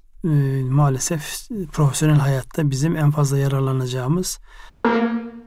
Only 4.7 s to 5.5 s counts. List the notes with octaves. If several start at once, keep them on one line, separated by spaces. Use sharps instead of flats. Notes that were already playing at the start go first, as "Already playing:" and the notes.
A#3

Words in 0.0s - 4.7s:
e, maalesef profesyonel hayatta bizim en fazla yararlanacağımız